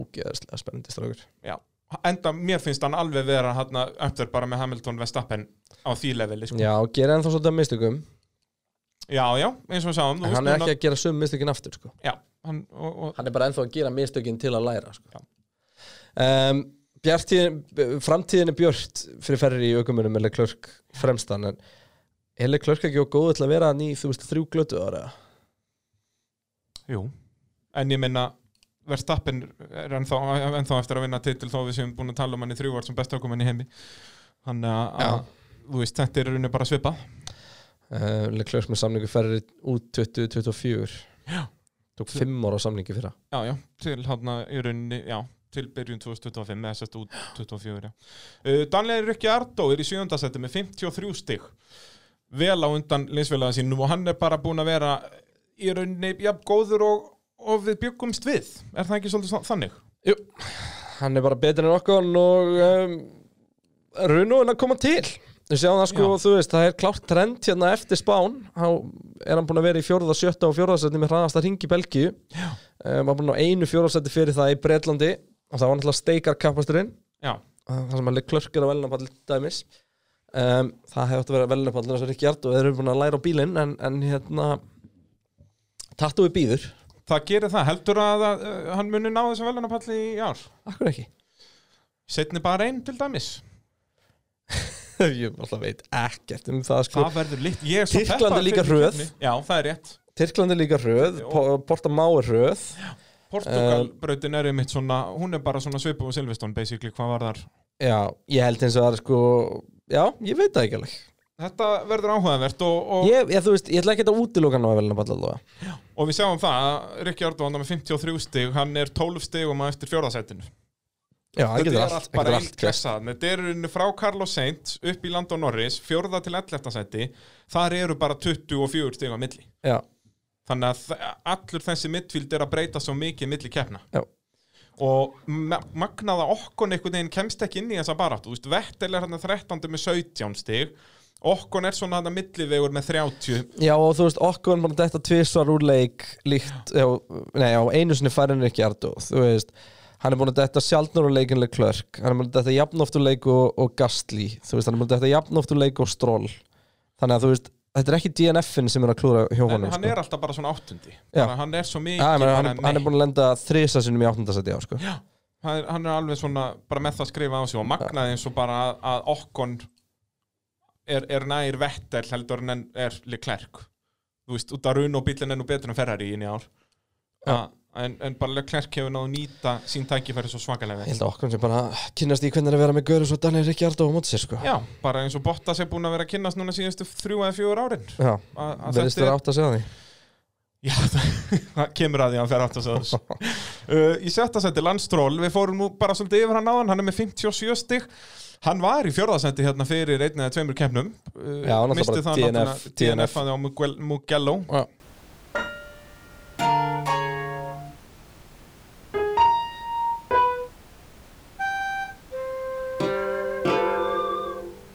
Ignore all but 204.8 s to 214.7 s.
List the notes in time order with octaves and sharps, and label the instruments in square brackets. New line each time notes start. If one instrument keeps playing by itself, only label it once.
[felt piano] D5 F6 A#6
[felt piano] D3 F5 [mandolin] D4 A#4
[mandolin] G#4 C#5 A#5
[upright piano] G#4
A#5
B4
[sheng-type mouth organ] G5
[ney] C5
[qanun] G3 [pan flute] D5
[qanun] G3 A4 B4 [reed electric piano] F4 [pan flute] D6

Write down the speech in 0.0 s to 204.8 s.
ógeðslega spennandi strákur Já, enda mér finnst hann alveg vera hann eftir bara með Hamilton Verstappen á því leveli sko. Já, gera ennþá svolítið að mistökum Já, já, eins og við sáum en hann er ekki að gera söm mistökin aftur sko. Já, hann, og, og, hann er bara ennþá að gera mistökin til að læra sko. Um, Bjartíðin, framtíðin er björt fyrir ferri í aukumunum með Leclerc fremstan en er Leclerc ekki og góð til að vera hann í þú veist þrjú glötu ára Jú, en ég minna Verstappen er ennþá, ennþá eftir að vinna titil þó við séum búin að tala um hann í þrjú ár sem best ákomin í heimi. Þannig að, að, þú veist, þetta er rauninni bara svipa uh, Leclerc með samningu ferri út 2024 Já. tók fimm ára samningi fyrir Já, já, til hann í rauninni, já, til byrjun 2025 eða sérst út 24 já. uh, Danlega Ricciardo er í sjöndasætti með 53 stig. Vel á undan linsfélaga sínum og hann er bara búin að vera í rauninni, já, góður og, og við byggumst við, er það ekki svolítið þannig? Jú, hann er bara betur en okkur og um, runúin að koma til. Það sko, veist, það er klárt trend hérna eftir spán. Há er hann búin að vera í fjórða, sjötta og fjórðasetti með hraðasta ring í Belgíu. Já. um, Var búin á einu fjórðasetti fyrir það í Bretlandi og það var náttúrulega steikar kappasturinn Já, það sem að klörkir á velnapall dæmis. Um, Það hefði átt að vera velnapall þess að Ríkjart og þeir eru búin að læra á bílinn en, en hérna Tattu við býður, það gerir það, heldur að, að uh, hann muni ná þessum velunapalli í ár? Akkur ekki. Setni bara einn til dæmis. Ég alltaf veit ekkert um það sko. Það verður lit, ég er svo Tyrkland er líka keppni. Já, það er rétt. Tyrkland er líka. Po- Portamá er hröð Portugalbrautin er einmitt svona, hún er bara svona svipum og Silveston basically, hvað var þar? Já, ég held eins og það er sko Já, ég veit það ekki alveg þetta verður áhugavert og, og, ég, ég, veist, ég ætla ekki að útiloka ná að velna bara allavega. Og við sjáum það að Rikki Ardó hann er með 53 stig, hann er 12 stig og maður eftir það þetta er allt, bara einn allt gerst. klessa þetta er unni frá Carlos Sainz upp í Landon Norris fjórða til 11. sæti. Þar eru bara 24 stig á milli. Já, þannig að allur þessi midfield er að breyta svo mikið milli keppna. Já, og ma- magnaða okkon einhvern veginn kemst ekki inn í þessa baráttu. Þú veist, Vettel er hann 13. með 17 stig okkon er svona hann að millivegur með 30 já og þú veist, er bara þetta tvisvar úr leik líkt, já, nei, já, einu sinni færin ekki Ardó, þú veist. Hann er búin að detta sjálfnur úr leikinlega klörk hann er búin að detta jafnóft úr leik og, og Gastli þú veist, hann er búin að detta jafnóft úr leik og Stroll. Þannig að þú veist, þetta er ekki DNF-in sem er að klúra hjá en honum hann sko. er alltaf bara svona áttundi. Hann er svo mikið meina, hann, er, hann er búin að lenda þrisa sinum í áttundasæti á sko. Já, hann er, hann er alveg svona bara með það að skrifa á sig og magnaði eins og bara að, að okkon er, er nær Vettel heldur en er Leclerc. Þú veist, út af run og bílinn er nú betur en Ferrari í ár. Já. en, en bara Leclerc hefur náðu nýta sín tækifæri svo svakalega Ég vel held að okkur sem bara kynnast í hvernig er að vera með Görus og Daniel Ricciardo á móti sér sko. Já, bara eins og Bottas er búin að vera að kynnast núna síðustu þrjú eða fjögur árin. Já, verðist þér átt að segja því Já, það, kemur að því að hann fer þess uh, Í sjötta seti Landstról, við fórum nú bara svolítið yfir hann áðan, hann er með 57 stig. Hann var í fjórðasendi hérna fyrir einn eða tveimur keppnum. Uh, Já, náttúrulega misti bara það DNF, DNF að á Mugello, Já.